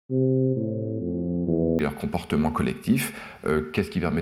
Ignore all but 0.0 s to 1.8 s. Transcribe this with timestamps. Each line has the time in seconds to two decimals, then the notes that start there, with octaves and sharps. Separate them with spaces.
0.11 C3
0.56 A2
1.01 F2
1.47 E2